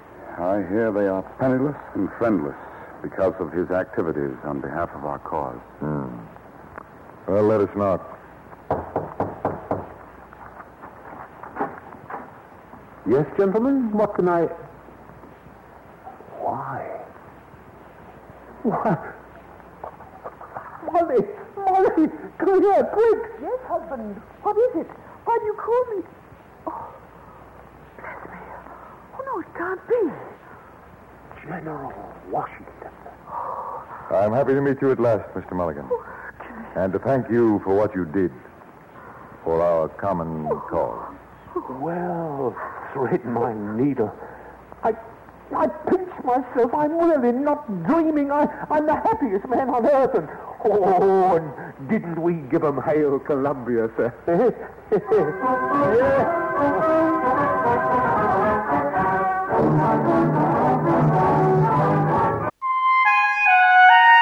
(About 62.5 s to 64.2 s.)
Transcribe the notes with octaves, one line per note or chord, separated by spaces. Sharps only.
C6
G#5
F#5
A#5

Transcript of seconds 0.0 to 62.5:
I hear they are penniless and friendless because of his activities on behalf of our cause. Hmm. Well, let us knock. Yes, gentlemen? What can I. Why? Why? Molly! Molly! Come here, quick! Yes, husband. What is it? Why call me? Oh, bless me. Oh, no, it can't be. General Washington. Oh. I'm happy to meet you at last, Mr. Mulligan. Oh, and to thank you for what you did for our common oh. cause. Well, thread my needle. I I pinch myself. I'm really not dreaming. I, I'm the happiest man on earth. And, oh, and didn't we give 'em Hail Columbia, sir?